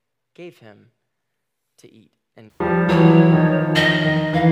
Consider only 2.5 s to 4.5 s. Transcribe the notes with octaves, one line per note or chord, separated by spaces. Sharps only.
F3 G3
E3 F#3 C#5
D#3 F3
D#3 D#5
D#3
E3 F5